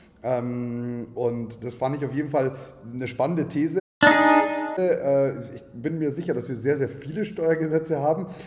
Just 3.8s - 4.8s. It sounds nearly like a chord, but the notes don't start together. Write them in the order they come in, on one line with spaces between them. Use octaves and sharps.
D4 D#4 G#4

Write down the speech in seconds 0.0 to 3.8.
Ähm, und das fand ich auf jeden Fall eine spannende These.